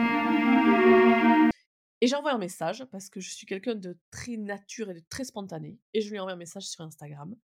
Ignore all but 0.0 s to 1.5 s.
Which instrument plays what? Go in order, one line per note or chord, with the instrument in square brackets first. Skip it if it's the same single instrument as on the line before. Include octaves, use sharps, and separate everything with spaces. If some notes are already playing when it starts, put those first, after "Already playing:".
Already playing: [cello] A#3
[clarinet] D4
D#4
[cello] A#3 [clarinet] D4
[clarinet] C4
D#4
G4
F#4
D#4